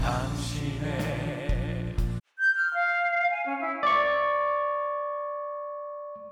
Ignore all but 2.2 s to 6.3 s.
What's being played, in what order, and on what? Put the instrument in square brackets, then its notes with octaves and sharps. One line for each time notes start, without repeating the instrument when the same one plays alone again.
[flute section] G6
F6
F5
G#5
C#4
E4
[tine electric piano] D5 C#6